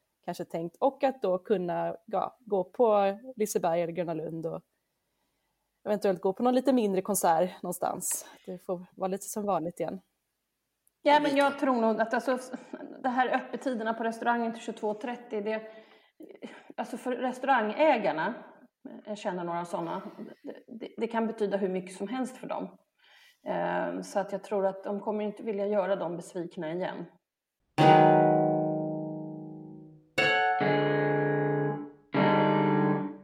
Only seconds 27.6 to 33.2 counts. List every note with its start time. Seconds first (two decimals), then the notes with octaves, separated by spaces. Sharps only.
27.78 D#3 F#3 G#3 B4
30.18 A4 C#5 F#5
30.61 D3 G#3
32.14 D3 G3 G#3 D4 D#4